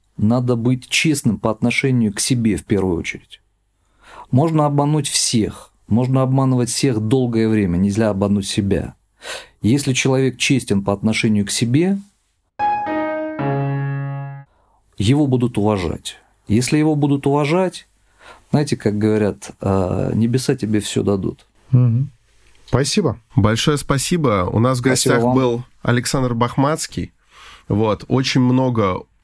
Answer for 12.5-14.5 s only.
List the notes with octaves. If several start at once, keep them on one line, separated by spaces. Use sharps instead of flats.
G#5
D#4
C#3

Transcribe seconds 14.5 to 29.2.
его будут уважать. Если его будут уважать, знаете, как говорят, «А, небеса тебе все дадут. Угу. Спасибо. Большое спасибо. У нас в гостях был Александр Бахматский. Вот, очень много